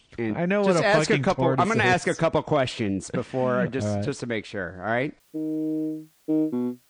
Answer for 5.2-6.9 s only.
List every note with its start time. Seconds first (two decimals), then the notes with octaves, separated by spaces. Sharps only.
5.34 D#3
6.28 D#3
6.52 B2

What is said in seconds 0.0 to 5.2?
and I know just what a ask a fucking couple. I'm going to ask a couple questions before just right. just to make sure. All right.